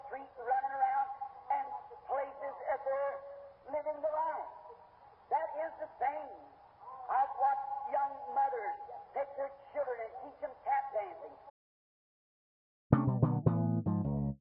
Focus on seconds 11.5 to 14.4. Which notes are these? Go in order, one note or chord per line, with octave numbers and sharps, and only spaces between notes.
C3 A3 C#4 D4
B2 G3
A#2 D3 F#3 B3
A2 E3 B3
G#2 F3
C#2